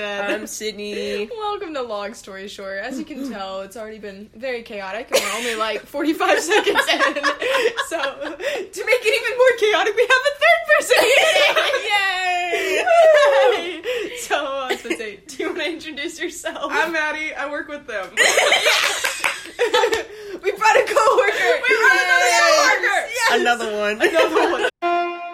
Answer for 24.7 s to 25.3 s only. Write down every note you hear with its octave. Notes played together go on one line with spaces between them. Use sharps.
F4